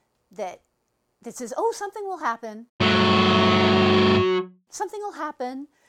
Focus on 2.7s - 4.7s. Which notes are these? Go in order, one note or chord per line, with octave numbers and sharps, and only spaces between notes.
G2 F#3 A3